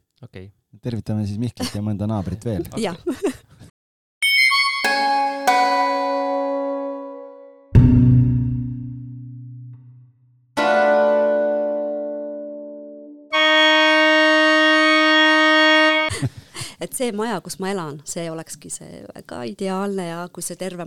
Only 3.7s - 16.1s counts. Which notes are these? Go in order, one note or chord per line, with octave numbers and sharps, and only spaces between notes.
C#7 G7
C7
C#6
C#4 G#5
B4 F#5
B2 C#4
A3 D4 F4 F#4 B4
D#4 C#6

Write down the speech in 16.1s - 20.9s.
et see maja, kus ma elan, see olekski see väga ideaalne ja kui see terve